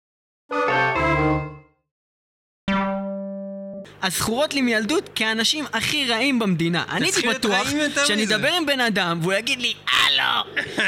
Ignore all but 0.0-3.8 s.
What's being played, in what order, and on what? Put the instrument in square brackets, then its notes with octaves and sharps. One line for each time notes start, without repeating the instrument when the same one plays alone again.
[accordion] D4 [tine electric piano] B4 D#6
[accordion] C3 [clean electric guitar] A4 C#5 [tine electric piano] F5 A5 G6
[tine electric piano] D2 D3 [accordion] E4 [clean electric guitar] C5
[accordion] D#3
[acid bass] G3